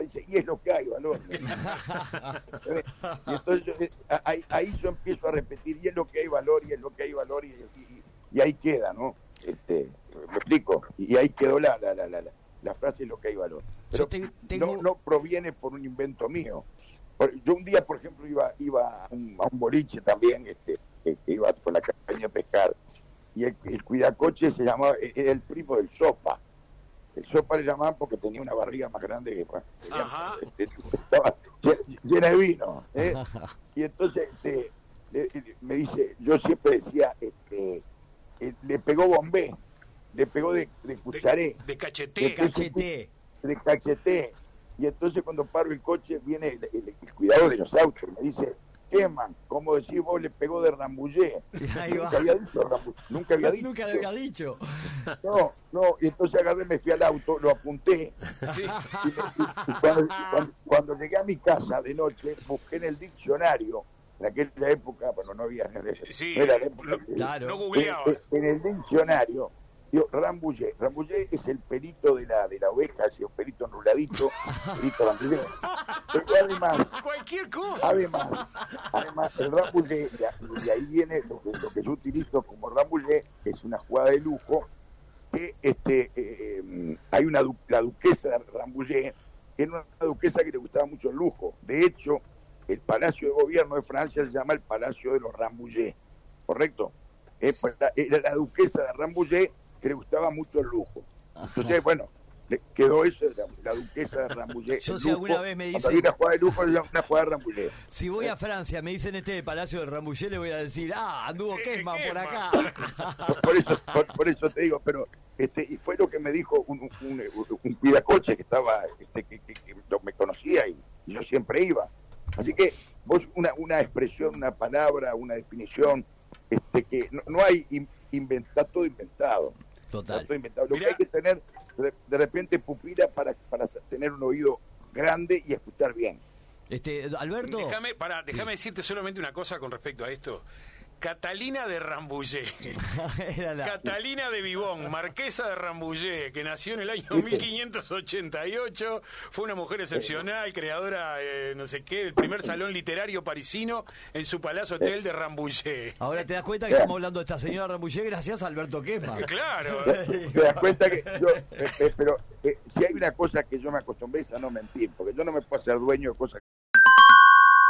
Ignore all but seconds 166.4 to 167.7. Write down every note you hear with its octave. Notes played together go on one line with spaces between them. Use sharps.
G6
C6
C#6
F#6